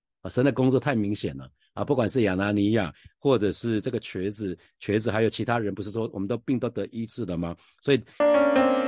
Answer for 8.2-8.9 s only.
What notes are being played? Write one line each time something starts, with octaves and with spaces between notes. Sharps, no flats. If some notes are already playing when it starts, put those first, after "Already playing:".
Already playing: A#3 D4
C#4
C4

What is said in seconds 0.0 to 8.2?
啊，神的工作太明显了啊，不管是亚拿尼亚或者是这个瘸子，瘸子还有其他人，不是说我们都病都得医治了吗？所以。